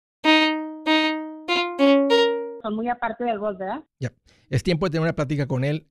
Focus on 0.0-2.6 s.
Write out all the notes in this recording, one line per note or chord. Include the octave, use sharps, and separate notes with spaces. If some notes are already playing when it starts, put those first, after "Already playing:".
D#4
D#4
F4
C#4
A#4